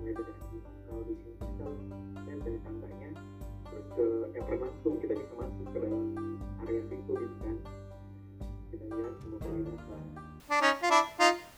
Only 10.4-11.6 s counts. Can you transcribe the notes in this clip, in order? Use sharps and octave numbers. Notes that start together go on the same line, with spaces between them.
D4
C#4 D#4
F4
D4 E4
D#4 F4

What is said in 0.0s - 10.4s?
ngeliat dari sini kalau di sini kita lihat dari tangganya ke langsung kita bisa masuk ke dalam area situ gitu kan. Kita lihat semua apa